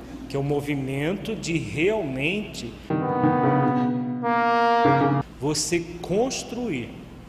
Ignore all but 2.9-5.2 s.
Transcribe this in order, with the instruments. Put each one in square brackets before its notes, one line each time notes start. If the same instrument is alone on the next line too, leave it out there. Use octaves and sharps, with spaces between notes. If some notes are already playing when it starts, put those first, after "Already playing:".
Already playing: [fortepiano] D#3 G3
[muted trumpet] B3
[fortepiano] D#3
C#3
B2
[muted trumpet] A#3
[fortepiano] C#3
C#3